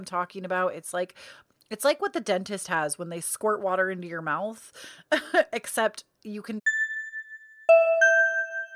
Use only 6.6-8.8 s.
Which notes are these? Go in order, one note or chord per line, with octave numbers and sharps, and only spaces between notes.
A6
E5
G6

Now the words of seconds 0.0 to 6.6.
talking about, it's like it's like what the dentist has when they squirt water into your mouth, except you can